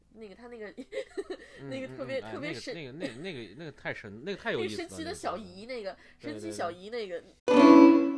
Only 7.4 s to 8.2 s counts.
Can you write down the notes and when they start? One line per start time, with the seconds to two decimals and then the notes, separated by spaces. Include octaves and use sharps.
7.48 B4
7.51 D4
7.54 B3
7.56 C#4
7.59 E4